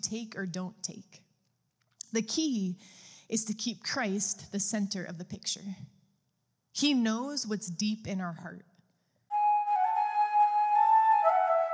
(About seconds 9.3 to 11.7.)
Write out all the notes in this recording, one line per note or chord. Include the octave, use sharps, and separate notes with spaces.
G#5
G#5
F#5
A5
G#5
G#5
A5
G#5
E5
F#5
E5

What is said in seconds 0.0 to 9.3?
take or don't take. The key is to keep Christ the center of the picture. He knows what's deep in our heart,